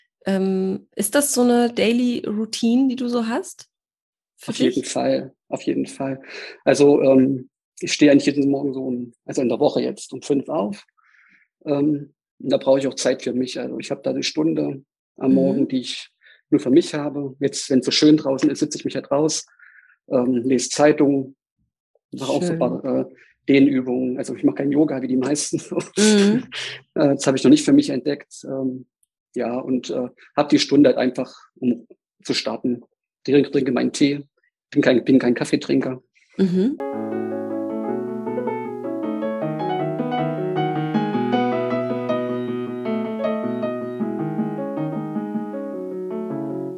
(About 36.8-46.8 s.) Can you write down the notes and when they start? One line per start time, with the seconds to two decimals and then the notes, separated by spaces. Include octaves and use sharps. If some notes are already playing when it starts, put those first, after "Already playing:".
Already playing: C#4 G#4
36.93 A2
37.11 A2 F#4
37.31 C#4
37.50 C#4 E4
37.70 A3
37.83 G#4
37.88 B2 F#4
38.07 A3
38.26 B2 A4
38.37 B4
38.45 B2 A4
38.65 B2 G#4
38.83 C#4 E4
39.03 A3 D#4
39.22 A3 C#5
39.41 D#3 D#5
39.59 F#3 G#5
39.69 F#5
39.79 D#3 E5
39.99 B3
40.11 F#5
40.18 D#3 E5
40.38 F#3
40.56 D#3 F#5
40.75 D#3
40.94 G#3 G#5
41.13 B2 G#5
41.32 B3 F#5
41.52 B2 E5
41.70 B2 E5
41.90 B3
42.09 B2 D#5
42.29 B2
42.48 B2
42.67 B2
42.85 A3
43.04 A3
43.19 C#5
43.24 A3 D#5
43.43 B2
43.62 B2 D#5
43.81 B2
44.00 G#3 E4
44.19 D#3
44.38 G#3
44.58 C#4
44.77 D#3 D#4
44.92 G#3 D#4
45.15 G#3
45.34 G#3
45.53 C#4
45.73 F#3
45.91 F#3
46.10 A3
46.30 C#3 E4
46.49 F#3